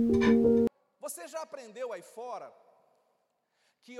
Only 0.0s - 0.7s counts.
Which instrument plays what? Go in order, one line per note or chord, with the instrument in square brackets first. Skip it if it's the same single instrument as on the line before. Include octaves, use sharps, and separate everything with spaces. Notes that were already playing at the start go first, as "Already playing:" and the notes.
Already playing: [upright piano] A#3
G4
A#3
A#4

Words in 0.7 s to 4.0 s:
você já aprendeu aí fora que